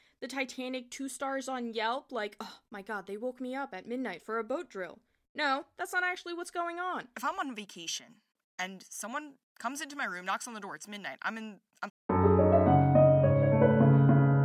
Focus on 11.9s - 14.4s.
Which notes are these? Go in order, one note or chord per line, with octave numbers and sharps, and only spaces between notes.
F#2 A4
G#4
D#4 C#5
E5
C#3 F#5
C#3 D#5
G#2 C#5
C#5
A3
B4
C#3
C#3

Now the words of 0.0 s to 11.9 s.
the Titanic two stars on Yelp? Like, oh my god, they woke me up at midnight for a boat drill. No, that's not actually what's going on. If I'm on vacation and someone comes into my room, knocks on the door, it's midnight, I'm in, I'm